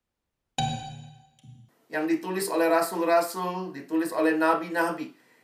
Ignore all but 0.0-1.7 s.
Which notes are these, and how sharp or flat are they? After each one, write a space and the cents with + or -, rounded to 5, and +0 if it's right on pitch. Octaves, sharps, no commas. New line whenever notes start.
G5 -35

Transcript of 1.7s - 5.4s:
yang ditulis oleh rasul-rasul, ditulis oleh nabi-nabi.